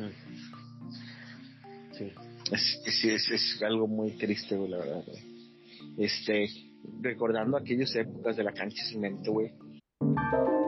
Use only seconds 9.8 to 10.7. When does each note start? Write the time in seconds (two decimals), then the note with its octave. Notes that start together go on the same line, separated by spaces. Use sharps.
10.01 D3 G#3 A#3 C#4
10.16 C2 A5 D6 G6
10.32 C4 A#4 C5 D#5 E5
10.47 D4 D#4 F#4 C5 A5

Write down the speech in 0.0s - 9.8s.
Sí. Es, es, es, algo muy triste, la verdad. Este, recordando aquellas épocas de la cancha de cemento, güey.